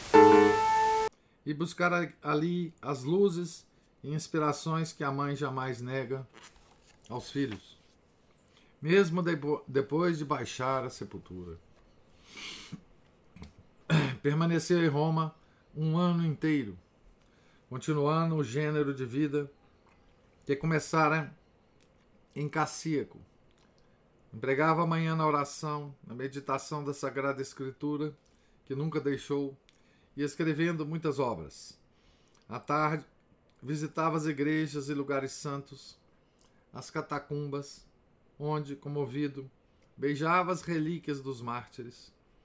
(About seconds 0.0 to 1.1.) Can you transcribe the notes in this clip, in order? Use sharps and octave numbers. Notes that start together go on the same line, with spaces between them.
G#2 A4
G#2